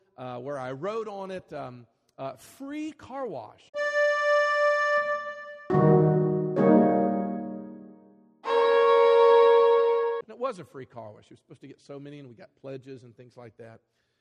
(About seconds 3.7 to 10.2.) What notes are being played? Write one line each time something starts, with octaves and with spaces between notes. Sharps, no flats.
D5
D#3 G3 D#4 F#4
G3 A#3 D#4 G#4 C#5
A#4 C#5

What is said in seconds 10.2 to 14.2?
And it was a free car wash. You were supposed to get so many, and we got pledges and things like that.